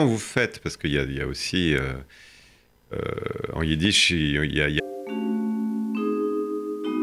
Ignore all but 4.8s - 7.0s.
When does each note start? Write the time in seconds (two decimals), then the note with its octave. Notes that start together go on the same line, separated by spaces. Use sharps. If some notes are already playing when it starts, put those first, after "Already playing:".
Already playing: D4 G4 C5 F5
5.07 A3 C#4 F#4
5.95 C4 D#4 G#4
6.84 G#3 B3 D#4 F#4